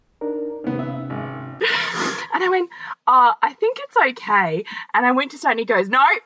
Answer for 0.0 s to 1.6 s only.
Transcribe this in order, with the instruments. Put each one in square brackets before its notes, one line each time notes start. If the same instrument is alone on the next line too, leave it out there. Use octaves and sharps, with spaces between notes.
[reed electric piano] D4 D#4 A#4
[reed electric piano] C3 C#4 [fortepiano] D#3 B3
[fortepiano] E5
G#1